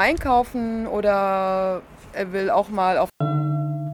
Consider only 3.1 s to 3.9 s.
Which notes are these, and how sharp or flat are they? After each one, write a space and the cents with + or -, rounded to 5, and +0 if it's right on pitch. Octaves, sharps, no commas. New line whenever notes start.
D3 +0 D#4 +0 E5 +45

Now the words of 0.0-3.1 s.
Einkaufen oder er will auch mal auf